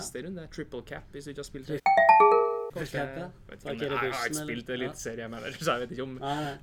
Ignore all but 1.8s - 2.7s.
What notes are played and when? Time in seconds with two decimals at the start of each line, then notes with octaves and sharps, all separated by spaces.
1.86 G5
1.97 E5
2.09 A5
2.20 G#4
2.32 A#4